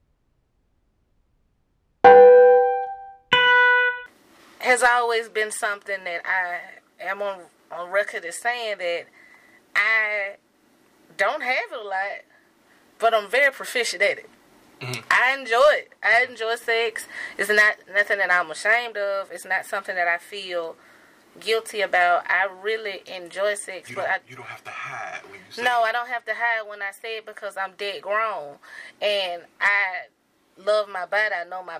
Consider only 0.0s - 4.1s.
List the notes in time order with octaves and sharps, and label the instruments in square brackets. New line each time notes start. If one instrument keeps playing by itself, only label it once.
[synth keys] B4 [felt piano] G5
[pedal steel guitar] B4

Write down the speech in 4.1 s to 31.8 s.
has always been something that I am on on record as saying that I don't have it a lot, but I'm very proficient at it. Mm-hmm. I enjoy it. I enjoy sex. It's not nothing that I'm ashamed of. It's not something that I feel guilty about. I really enjoy sex, You but don't, I you don't have to hide when you say no, it. I don't have to hide when I say it because I'm dead grown, and I love my body, I know my